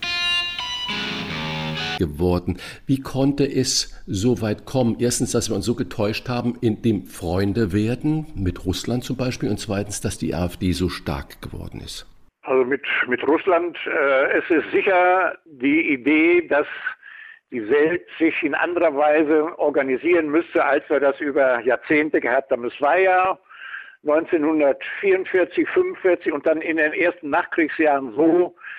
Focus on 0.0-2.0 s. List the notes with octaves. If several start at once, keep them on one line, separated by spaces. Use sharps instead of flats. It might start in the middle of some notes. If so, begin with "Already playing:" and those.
F4
B5
F2 G#3
D#2
G#4 F#5